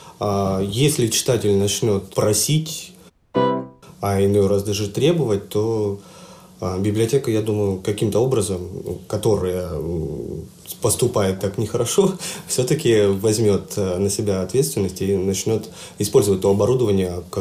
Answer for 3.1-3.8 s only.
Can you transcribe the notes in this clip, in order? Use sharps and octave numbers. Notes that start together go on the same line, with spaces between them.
C3 G3 C4 E4 B4